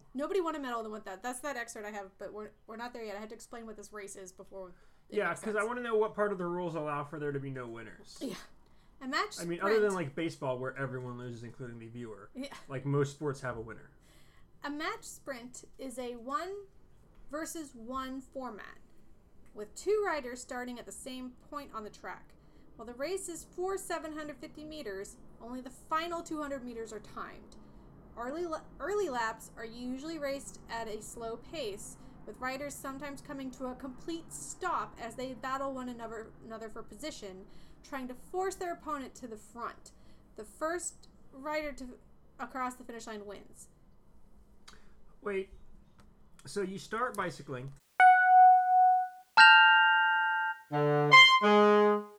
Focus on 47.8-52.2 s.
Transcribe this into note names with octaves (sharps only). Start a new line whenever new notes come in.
F#5
A5 F6 G6 A#6 F7
D3
C6
G#3